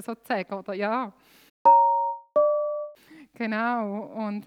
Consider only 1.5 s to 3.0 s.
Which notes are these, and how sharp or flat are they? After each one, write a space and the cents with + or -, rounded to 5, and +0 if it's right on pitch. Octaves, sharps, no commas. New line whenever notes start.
C#5 +0 A#5 +0
D5 +25 D6 -30